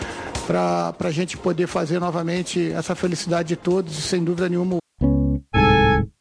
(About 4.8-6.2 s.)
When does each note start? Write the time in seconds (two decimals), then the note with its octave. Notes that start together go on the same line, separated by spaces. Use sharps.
5.01 C#2 B3 C#4
5.54 D1 C2 G#2 A4 G#5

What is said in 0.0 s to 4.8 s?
para a gente poder fazer novamente essa felicidade de todos e sem dúvida nenhuma o